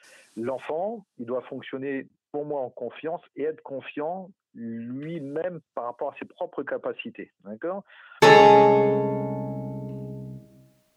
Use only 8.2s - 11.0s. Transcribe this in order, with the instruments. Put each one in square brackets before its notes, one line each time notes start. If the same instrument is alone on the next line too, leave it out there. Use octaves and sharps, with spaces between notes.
[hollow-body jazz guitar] C2 G#4 [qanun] G#3 C#4 B4 [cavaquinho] A4 C#5 A#5